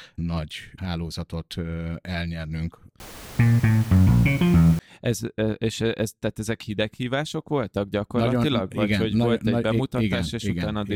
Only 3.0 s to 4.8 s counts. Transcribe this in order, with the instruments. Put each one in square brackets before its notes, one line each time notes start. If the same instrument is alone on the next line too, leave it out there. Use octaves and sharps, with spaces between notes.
[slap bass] A#2
A2
F#2
A#1
C#3
F3
E2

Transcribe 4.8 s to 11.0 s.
Ez, és ez, tehát ezek hideghívások voltak gyakorlatilag? Nagyon, vagy igen, hogy nagy, volt egy nagy, bemutatás, igen, és igen, utána igen.